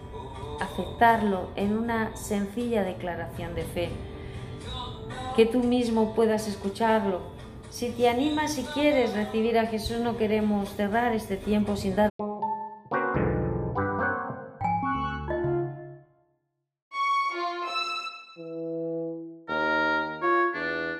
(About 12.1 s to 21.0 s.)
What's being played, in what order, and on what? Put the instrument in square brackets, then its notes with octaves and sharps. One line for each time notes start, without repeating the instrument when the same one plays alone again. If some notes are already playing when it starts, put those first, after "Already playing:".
[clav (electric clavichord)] G#3
A5
A#3 C4 C#4 F#4 B4 C5
B1 E2 B2 D3 F3 G#3
G2 G4 B4 F#5
A#3 C4 C5 C#5 F#5
[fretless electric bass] G#2 F3 [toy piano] G5 G#5
[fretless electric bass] C4 [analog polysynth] C#6 E6 F#6
[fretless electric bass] D2
[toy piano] D#4 D#5 [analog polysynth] F4
[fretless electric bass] C#3 [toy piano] D#5 F#5
[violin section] C#6
F4
E6
[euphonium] E3
[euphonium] D#2 [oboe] A#4
[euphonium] F4 [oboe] C#5
[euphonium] E2 [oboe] D4